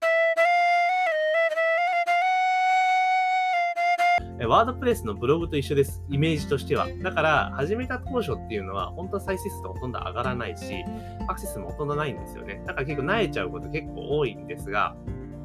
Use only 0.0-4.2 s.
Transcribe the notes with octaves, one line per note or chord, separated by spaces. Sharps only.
E5
E5
F5
F#5
E5
D#5
E5
D#5
E5
F5
F#5
F5
F5
F#5
F5
F5
F5